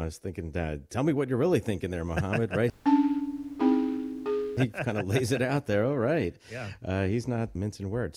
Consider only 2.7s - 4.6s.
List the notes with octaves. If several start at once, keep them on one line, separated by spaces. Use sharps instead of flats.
C#4 D4 A5
C4 D#4 E4 G#4
G#4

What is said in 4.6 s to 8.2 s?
He kind of lays it out there. All right. Yeah. Uh, he's not mincing words.